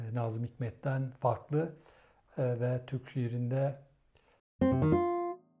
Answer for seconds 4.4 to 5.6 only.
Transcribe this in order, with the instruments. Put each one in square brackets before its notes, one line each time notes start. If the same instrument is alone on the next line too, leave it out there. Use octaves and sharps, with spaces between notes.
[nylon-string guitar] C4
C3
D#3
F4